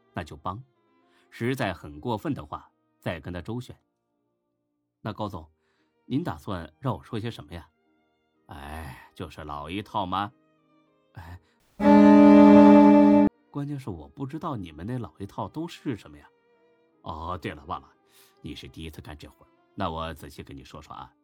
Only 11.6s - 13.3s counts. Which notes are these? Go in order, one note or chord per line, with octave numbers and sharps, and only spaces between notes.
G#3 D4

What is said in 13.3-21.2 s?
关键是我不知道你们那老一套都是什么呀。哦，对了，忘了，你是第一次干这活那我仔细跟你说说啊。